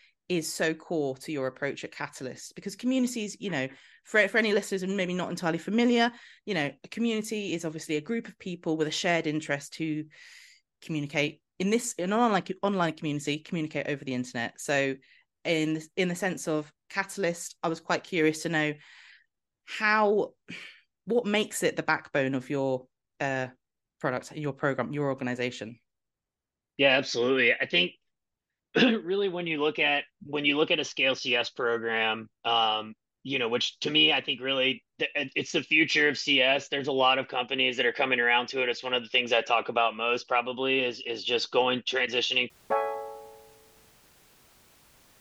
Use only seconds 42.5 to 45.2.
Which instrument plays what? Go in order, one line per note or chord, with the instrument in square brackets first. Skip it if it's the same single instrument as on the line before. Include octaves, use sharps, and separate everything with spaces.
[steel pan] A4 C#5 E5 F#5 G#5